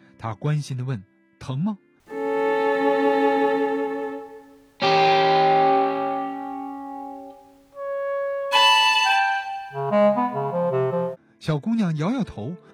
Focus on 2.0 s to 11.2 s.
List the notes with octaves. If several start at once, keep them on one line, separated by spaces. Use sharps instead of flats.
C#4 A4
C#4 G4
C#5
A5 B5
G5
C#3
G#3
B3
C#3
F3
C3
F3